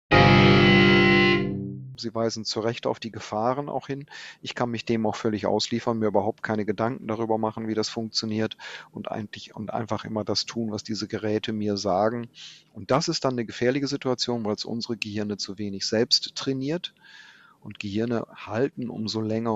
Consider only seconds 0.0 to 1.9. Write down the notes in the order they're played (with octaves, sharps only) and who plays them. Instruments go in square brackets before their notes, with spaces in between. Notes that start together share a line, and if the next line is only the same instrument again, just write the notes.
[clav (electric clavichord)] G1 F3 G#4 [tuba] G2 [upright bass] C3 [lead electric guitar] F4 D#5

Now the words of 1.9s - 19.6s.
Sie weisen zu Recht auf die Gefahren auch hin. Ich kann mich dem auch völlig ausliefern, mir überhaupt keine Gedanken darüber machen, wie das funktioniert und eigentlich und einfach immer das tun, was diese Geräte mir sagen. Und das ist dann eine gefährliche Situation, weil es unsere Gehirne zu wenig selbst trainiert und Gehirne halten umso länger